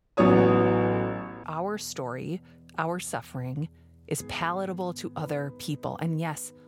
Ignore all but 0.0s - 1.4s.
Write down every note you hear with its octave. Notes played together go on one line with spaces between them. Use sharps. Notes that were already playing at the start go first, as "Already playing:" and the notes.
A1 F#3 B3 C#5 D#6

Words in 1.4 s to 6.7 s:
our story, our suffering, is palatable to other people. And yes,